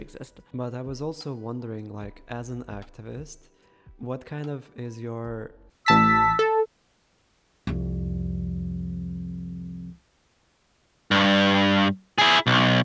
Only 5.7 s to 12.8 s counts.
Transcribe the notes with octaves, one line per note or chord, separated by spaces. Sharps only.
A1 A5 E6 B6
A4
C2 F2
G2
E4 G#4
B1